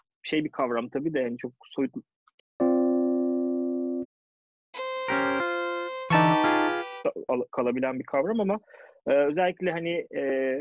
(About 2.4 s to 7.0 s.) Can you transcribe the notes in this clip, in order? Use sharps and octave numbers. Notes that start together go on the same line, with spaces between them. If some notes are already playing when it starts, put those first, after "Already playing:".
C4 F4 D5
C5
C#4 G4 A#4
F4
D3 E3 D#4 G4 B4 A5 C#6
F4 G#4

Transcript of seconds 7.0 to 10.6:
kalabilen bir kavram ama e, özellikle hani e,